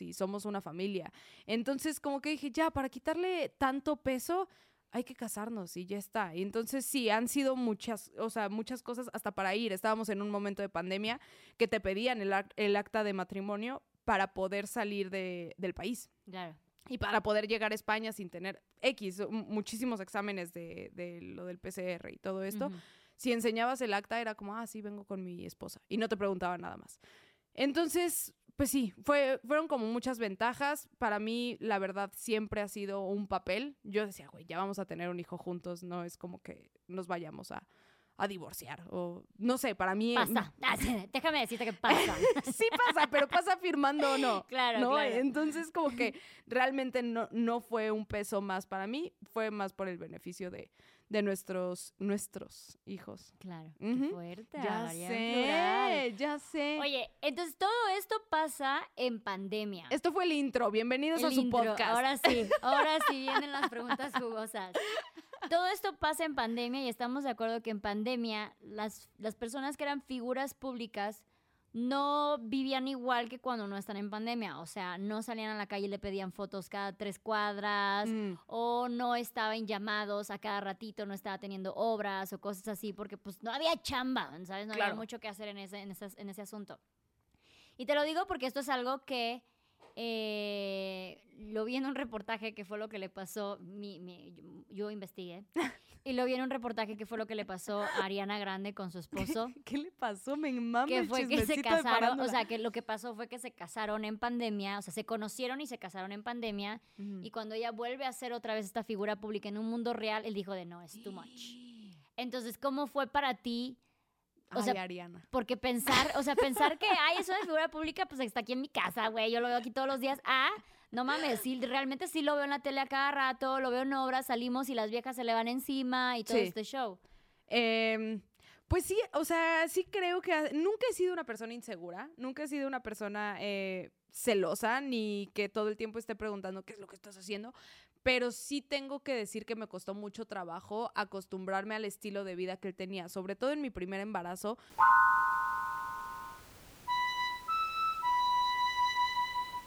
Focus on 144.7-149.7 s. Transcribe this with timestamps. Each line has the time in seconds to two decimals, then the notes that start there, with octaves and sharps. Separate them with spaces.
144.78 A5 A#5 C6 D#6 E6 F#6
146.87 B5
147.48 E6
148.02 B5